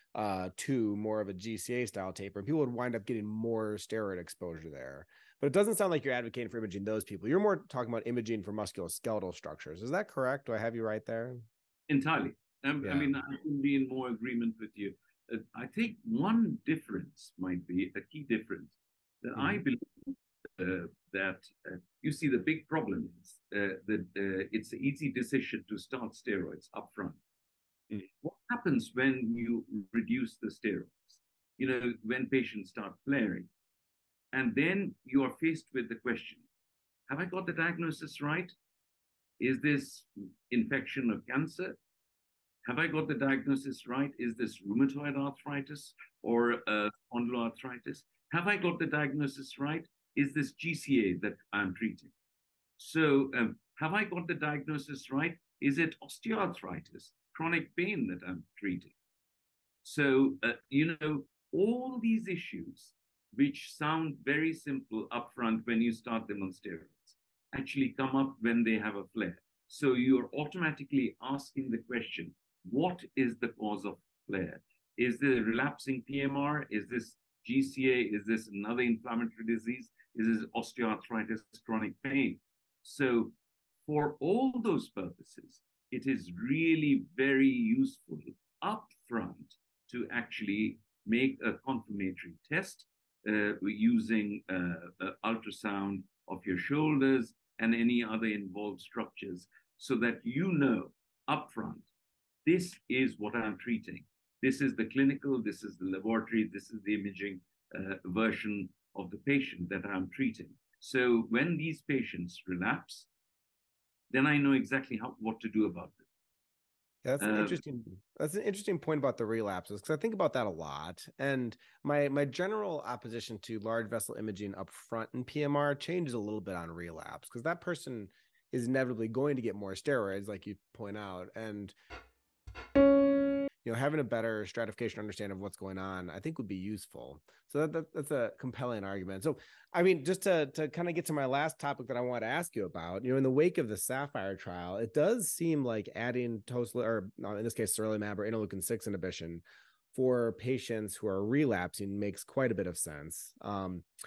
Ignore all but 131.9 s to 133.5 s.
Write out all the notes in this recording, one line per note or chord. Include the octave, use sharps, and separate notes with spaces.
C#4